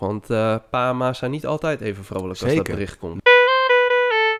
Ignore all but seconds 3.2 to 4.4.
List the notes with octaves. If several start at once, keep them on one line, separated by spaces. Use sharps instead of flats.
B4
C5
B4
B4
A4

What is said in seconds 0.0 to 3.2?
Want uh, pa en ma zijn niet altijd even vrolijk Zeker. als dat bericht komt.